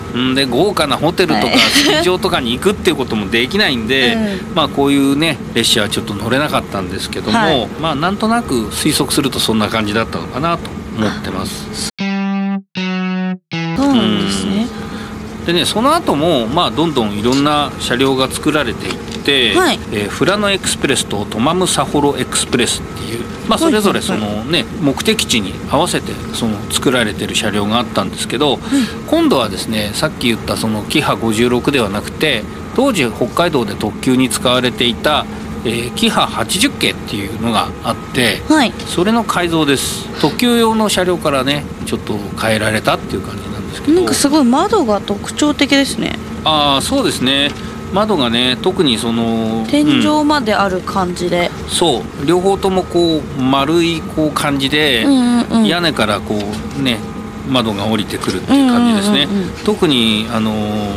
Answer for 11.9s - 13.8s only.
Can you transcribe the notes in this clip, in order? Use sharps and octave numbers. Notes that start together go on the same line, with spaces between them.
G3
F#3
E3